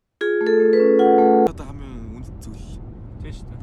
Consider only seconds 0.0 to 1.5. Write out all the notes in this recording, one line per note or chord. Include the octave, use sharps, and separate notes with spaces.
F4 G#4
A3
A4
A3
B4
C#4
F4 F#5
A3